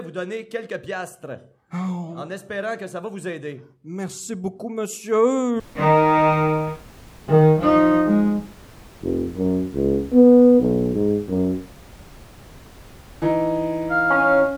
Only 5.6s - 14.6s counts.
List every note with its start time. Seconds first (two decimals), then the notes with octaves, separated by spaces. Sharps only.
5.77 D#3
7.28 D#3
7.59 F3 D#4
8.06 G#3
9.03 F1
9.36 F#2
9.73 C#2
10.12 B3
10.60 B1
10.94 G#2
11.28 F#2
13.22 E3 D#4
13.90 F5
14.10 C#4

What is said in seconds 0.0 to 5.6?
vous donner quelques piastres. En espérant que ça va vous aider. Merci beaucoup, monsieur.